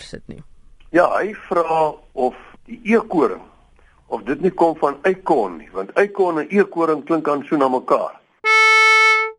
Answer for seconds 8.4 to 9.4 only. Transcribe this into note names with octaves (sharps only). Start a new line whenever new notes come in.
A4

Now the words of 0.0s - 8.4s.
sit nie? Ja, hy vra of die eekoring of dit nie kom van eikon nie, want eikon en eekoring klink aan so na mekaar.